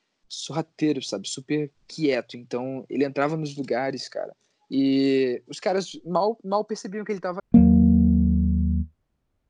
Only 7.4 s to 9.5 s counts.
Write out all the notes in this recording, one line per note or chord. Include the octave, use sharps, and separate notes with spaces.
D#2 F#3 A#3